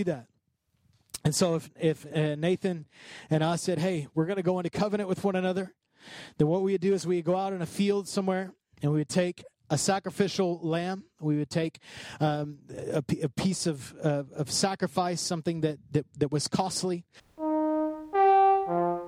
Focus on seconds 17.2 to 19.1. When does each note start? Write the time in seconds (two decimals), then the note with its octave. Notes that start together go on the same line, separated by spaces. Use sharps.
17.39 D#4
18.14 G4
18.68 F3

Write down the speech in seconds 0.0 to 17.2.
that. And so if if uh, Nathan and I said, "Hey, we're going to go into covenant with one another," then what we would do is we would go out in a field somewhere and we would take a sacrificial lamb. We would take um, a, a, piece of, uh, of sacrifice, something that, that, that was costly.